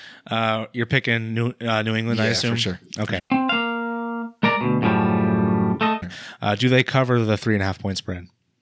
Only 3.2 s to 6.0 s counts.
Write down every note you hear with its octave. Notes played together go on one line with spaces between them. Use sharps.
C4
A#3 F5
G#3 A#4 D5 A#5
D2 B2
F#2 A2 C#3 F3 G3
A3 A4 D#5